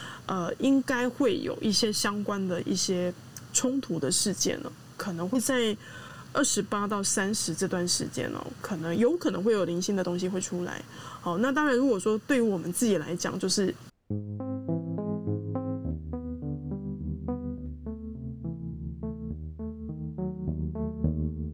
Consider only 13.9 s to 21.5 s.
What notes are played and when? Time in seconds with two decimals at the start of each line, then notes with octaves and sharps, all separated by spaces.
14.10 G#2
14.40 C4
14.69 E3
14.98 G#3
15.27 G#2
15.55 C4
15.85 D#2
16.13 B3
16.42 D3
16.71 G3
17.00 D#2
17.28 B3
17.57 D2
17.86 A3
18.15 C3
18.44 E3
18.74 D2
19.03 A3
19.31 D#2
19.59 A3
19.89 D#3
20.18 F#3
20.47 D#2
20.75 A3
21.04 D#2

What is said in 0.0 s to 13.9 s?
呃，应该会有一些相关的一些冲突的事件呢，可能会在二十八到三十这段时间哦，可能有可能会有零星的东西会出来。好，那当然，如果说对于我们自己来讲，就是